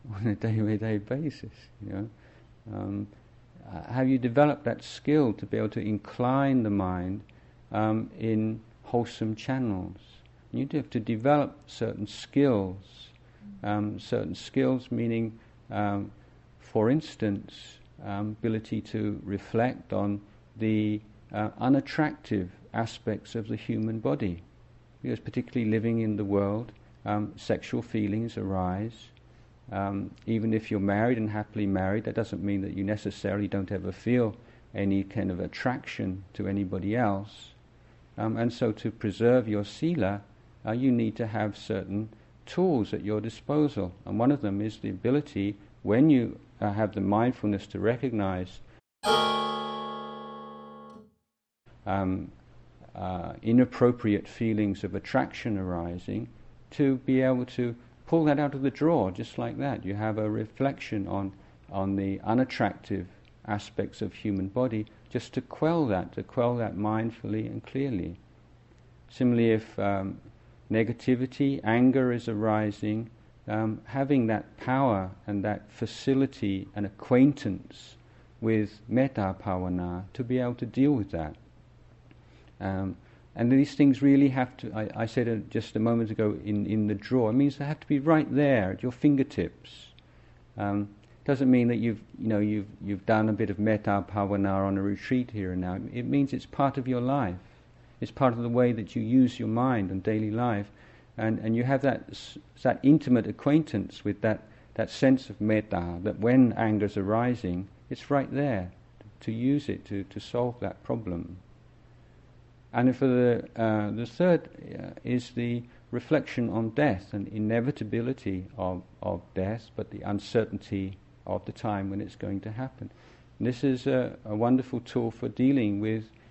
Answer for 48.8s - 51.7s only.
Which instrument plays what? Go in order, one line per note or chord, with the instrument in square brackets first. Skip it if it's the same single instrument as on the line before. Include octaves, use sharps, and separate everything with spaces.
[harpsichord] D2 A3 A#4 D#5 G5 G#5